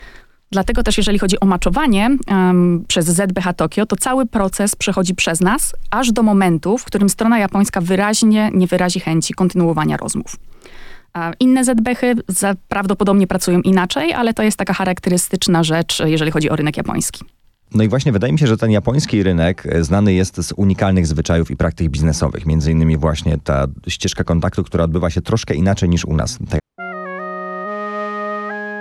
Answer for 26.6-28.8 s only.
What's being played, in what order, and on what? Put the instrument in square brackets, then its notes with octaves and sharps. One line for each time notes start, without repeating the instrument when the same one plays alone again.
[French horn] F#3 [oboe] F5
[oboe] D#5
C#5
D#5
[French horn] G#3
[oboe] G#5